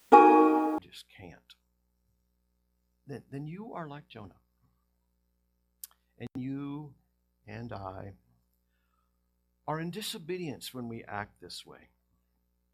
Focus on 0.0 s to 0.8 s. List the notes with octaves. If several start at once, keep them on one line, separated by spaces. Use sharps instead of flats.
D#4 F#4 A#4 G#5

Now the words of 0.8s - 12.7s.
just can't. Then, then you are like Jonah. And you and I are in disobedience when we act this way.